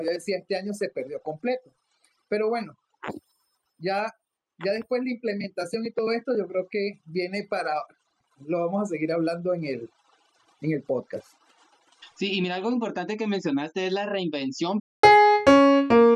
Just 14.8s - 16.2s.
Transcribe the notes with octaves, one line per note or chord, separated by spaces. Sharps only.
G#4
C#4
A#3